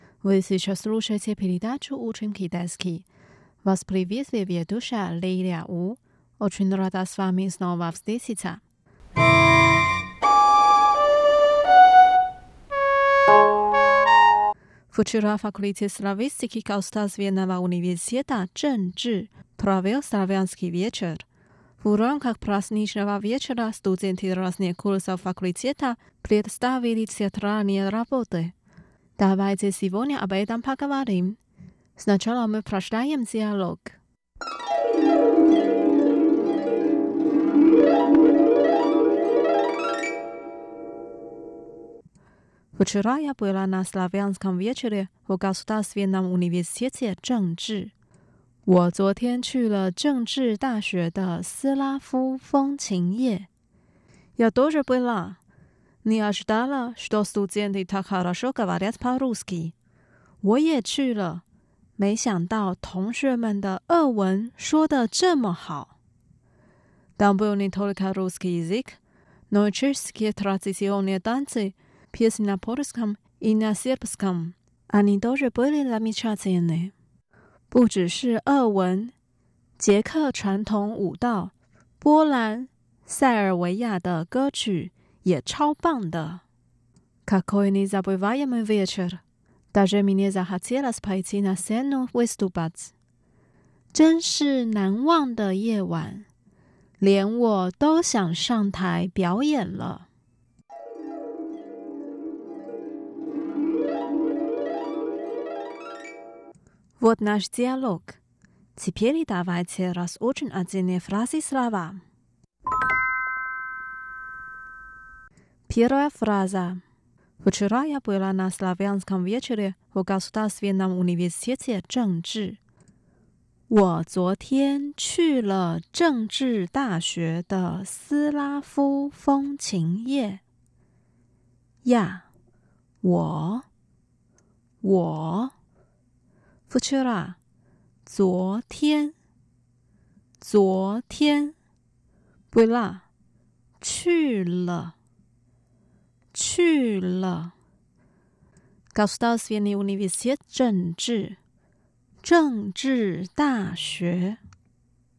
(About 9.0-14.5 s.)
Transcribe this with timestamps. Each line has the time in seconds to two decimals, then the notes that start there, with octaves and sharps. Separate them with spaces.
9.17 F#2 B2 D3 E4 C6 D6 A#6
10.22 G#5 D6
10.97 D5
11.68 F#5
12.72 C#5
13.28 G#3
13.73 C#5
14.06 A#5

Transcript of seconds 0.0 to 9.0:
Вы сейчас слушаете передачу «Учим китайский». Вас приветствует ведущая Лилия У. Очень рада с вами снова встретиться.